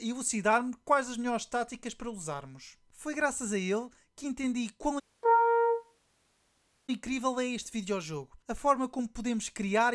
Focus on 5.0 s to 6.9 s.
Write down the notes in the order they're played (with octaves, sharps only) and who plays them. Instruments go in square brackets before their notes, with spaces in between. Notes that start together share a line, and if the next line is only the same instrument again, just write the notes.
[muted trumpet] A#4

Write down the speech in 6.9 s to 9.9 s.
incrível é este videojogo. A forma como podemos criar